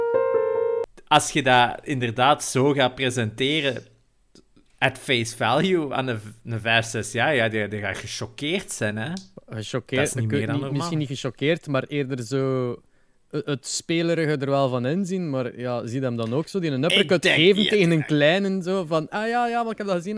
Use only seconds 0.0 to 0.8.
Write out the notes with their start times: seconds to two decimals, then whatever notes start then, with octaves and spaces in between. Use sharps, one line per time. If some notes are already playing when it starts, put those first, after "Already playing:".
Already playing: A#4
0.14 C5
0.34 A4
0.55 A#4